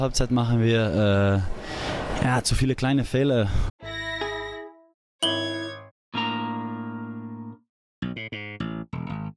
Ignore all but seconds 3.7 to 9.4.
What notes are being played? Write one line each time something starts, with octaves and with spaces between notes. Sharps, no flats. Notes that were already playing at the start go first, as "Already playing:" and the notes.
G#1 E4 A#6
G#4
G#1 E4 C#5 G#6 F#7 G7
A2 A#3 D4 A#5
B1
A2
G#2
A1
E1
G#1